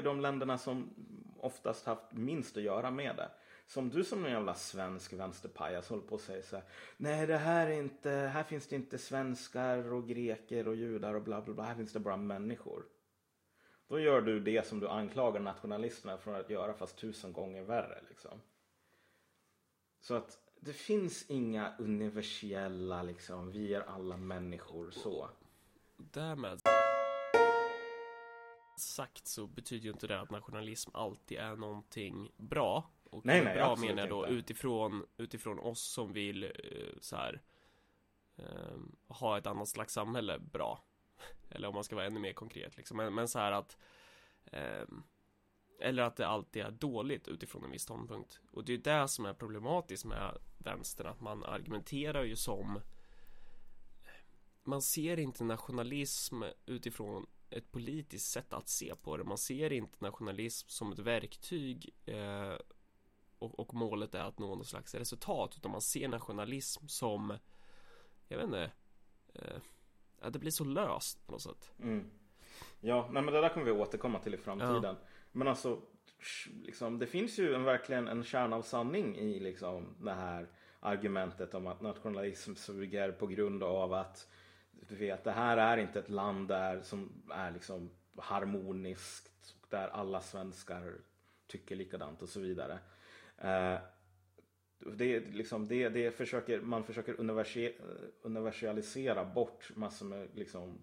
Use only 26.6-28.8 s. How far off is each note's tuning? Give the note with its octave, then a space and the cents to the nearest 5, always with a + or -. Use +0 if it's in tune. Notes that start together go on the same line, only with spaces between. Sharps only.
C#5 +0 E5 +35
A#4 +0 F5 +0 A#5 -25